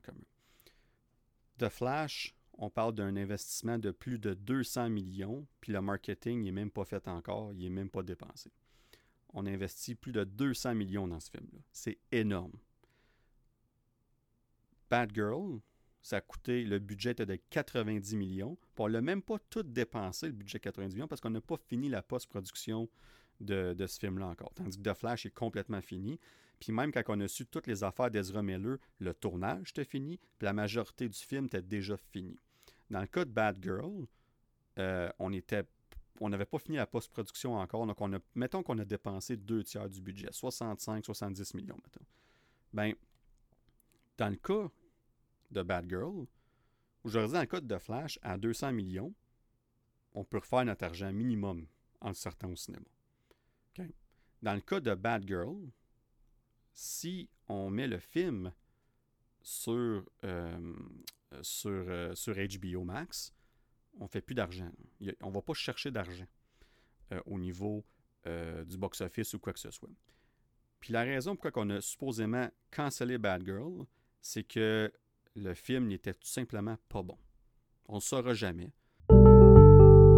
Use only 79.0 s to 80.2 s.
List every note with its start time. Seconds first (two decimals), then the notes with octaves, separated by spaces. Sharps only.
79.10 B1 B2 G3 A4
79.26 A4
79.41 G4
79.56 G1 G2 D3 A4
79.80 G4